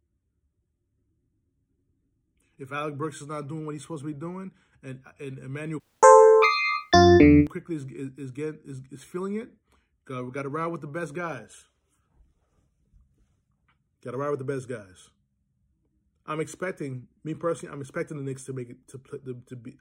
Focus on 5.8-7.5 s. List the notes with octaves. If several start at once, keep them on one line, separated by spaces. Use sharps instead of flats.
A4 C5
D6 D#6 C7
F#2 F4 A6
E2 D3